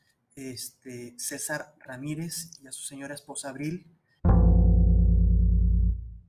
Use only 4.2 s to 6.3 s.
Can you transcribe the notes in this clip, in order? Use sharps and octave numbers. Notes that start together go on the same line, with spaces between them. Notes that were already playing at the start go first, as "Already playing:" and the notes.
A1 F2